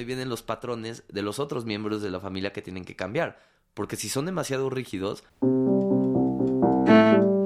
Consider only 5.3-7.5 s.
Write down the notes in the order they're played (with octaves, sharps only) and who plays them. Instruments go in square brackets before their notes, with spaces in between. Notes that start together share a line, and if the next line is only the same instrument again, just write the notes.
[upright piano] C3
G3
C3
C2
C3
C2
[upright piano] A2 [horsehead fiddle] A3
[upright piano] G3